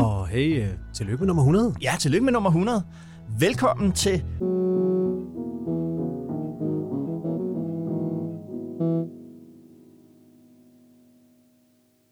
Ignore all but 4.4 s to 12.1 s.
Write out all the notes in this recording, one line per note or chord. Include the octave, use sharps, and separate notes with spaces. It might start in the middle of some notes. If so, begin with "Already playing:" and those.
C#2 F#3
C#3 E3
E2
B2 A#3 E4
E2 E3
C#3 F#3 B3
A#1 D#3
G#2 D#3 F#3
C#2 C#3
E3
B2 E3 A#3 C#4
F#3
G#1 E3
G#2 D#3 F#3 A#3
G#2
F#3 B3 E4
E3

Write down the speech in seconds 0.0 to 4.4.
og hey, øh, tillykke med nummer 100. Ja, tillykke med nummer 100. Velkommen til